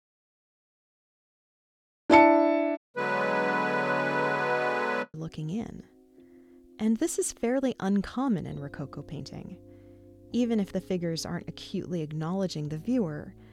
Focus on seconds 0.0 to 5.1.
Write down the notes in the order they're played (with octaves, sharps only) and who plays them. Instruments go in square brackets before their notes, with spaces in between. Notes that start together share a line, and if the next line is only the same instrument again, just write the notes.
[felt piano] D4 E4 A5 C#7
[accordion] D3 F#3 G#3 B3 B4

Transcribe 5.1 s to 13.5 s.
looking in. And this is fairly uncommon in Rococo painting. Even if the figures aren't acutely acknowledging the viewer,